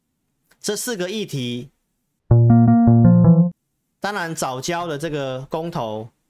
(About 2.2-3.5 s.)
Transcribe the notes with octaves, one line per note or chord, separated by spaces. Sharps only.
A#2
A#3
A#3
A#2
F3
E3